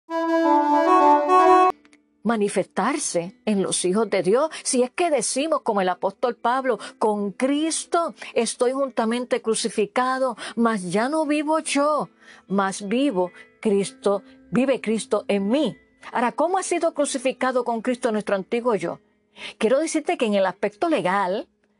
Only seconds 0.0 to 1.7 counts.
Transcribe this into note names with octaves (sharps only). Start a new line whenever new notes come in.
E4
E4
D4
D4
E4
F#4
D4
F#4
E4
F#4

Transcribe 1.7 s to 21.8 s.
manifestarse en los hijos de Dios. Si es que decimos como el apóstol Pablo, con Cristo estoy juntamente crucificado, mas ya no vivo yo, mas vivo Cristo, vive Cristo en mí. Ahora, ¿cómo ha sido crucificado con Cristo nuestro antiguo yo? Quiero decirte que en el aspecto legal,